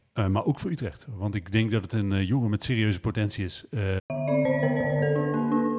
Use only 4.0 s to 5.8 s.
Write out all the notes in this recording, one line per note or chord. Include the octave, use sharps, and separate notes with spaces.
D3 E5
C4 D5
D3 C5
D3 A#4
D3 C5
C5
D3 A4
D4
A#3
D4